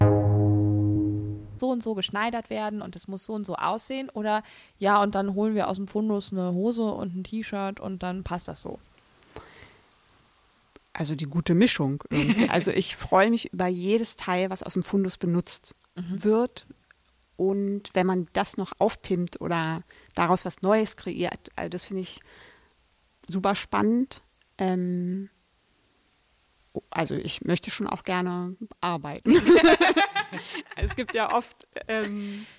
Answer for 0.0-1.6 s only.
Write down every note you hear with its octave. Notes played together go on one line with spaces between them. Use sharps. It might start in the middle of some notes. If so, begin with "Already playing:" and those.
G#2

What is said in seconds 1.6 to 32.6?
so und so geschneidert werden und das muss so und so aussehen? Oder ja, und dann holen wir aus dem Fundus eine Hose und ein T-Shirt und dann passt das so? Also die gute Mischung. irgendwie. Also ich freue mich über jedes Teil, was aus dem Fundus benutzt wird. Und wenn man das noch aufpimmt oder daraus was Neues kreiert, also das finde ich super spannend. Ähm, also ich möchte schon auch gerne arbeiten. es gibt ja oft, ähm,